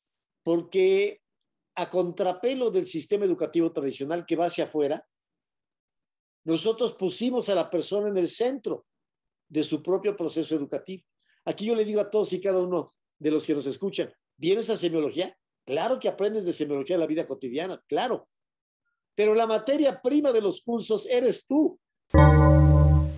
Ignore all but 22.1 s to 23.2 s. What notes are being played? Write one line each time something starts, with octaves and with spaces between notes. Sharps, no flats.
D#2 D3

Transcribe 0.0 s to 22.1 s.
Porque a contrapelo del sistema educativo tradicional que va hacia afuera, nosotros pusimos a la persona en el centro de su propio proceso educativo. Aquí yo le digo a todos y cada uno de los que nos escuchan, ¿vienes a semiología? Claro que aprendes de semiología en la vida cotidiana, claro. Pero la materia prima de los cursos eres tú.